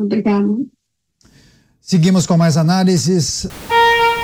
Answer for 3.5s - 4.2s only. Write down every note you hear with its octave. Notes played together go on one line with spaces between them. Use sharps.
A#4